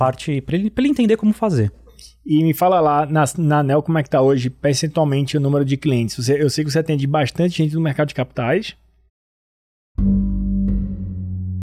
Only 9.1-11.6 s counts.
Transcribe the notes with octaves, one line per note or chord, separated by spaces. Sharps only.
G1 G3
F#2